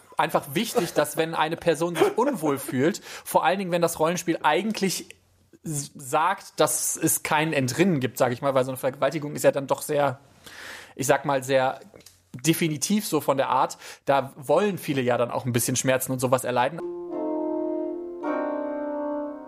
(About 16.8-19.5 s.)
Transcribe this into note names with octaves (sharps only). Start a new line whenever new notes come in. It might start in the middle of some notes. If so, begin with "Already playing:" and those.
Already playing: F3
A3 C4 D#4 F4
C4 D4 D#4 F#4 A#4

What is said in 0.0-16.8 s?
einfach wichtig, dass wenn eine Person sich unwohl fühlt, vor allen Dingen, wenn das Rollenspiel eigentlich sagt, dass es kein Entrinnen gibt, sage ich mal, weil so eine Vergewaltigung ist ja dann doch sehr, ich sag mal, sehr definitiv so von der Art. Da wollen viele ja dann auch ein bisschen Schmerzen und sowas erleiden.